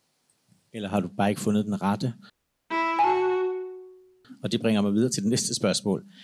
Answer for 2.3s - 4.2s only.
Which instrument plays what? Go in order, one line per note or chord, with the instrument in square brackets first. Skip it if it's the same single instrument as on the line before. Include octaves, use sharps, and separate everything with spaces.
[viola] E4
[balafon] G#5
[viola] F#4 [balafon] A5